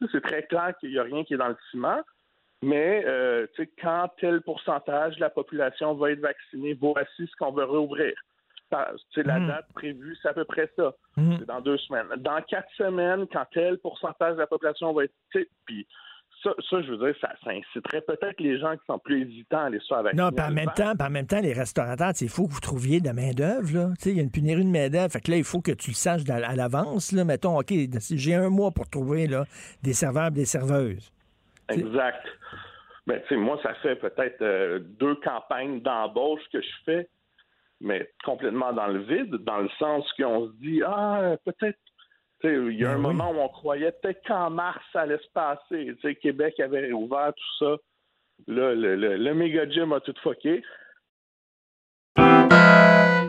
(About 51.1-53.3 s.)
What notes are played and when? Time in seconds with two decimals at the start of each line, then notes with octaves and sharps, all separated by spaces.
52.18 E3 B3 C4 G4
52.51 F3 G#3 B4 E5 F6